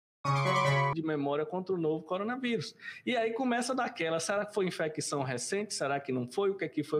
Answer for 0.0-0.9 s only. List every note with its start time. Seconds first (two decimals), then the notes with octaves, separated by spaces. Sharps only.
0.24 C#3 C#6 D#6
0.35 C6 D6
0.45 F#3 B5 C#6
0.54 C6 D6
0.65 C#3 B5 C#6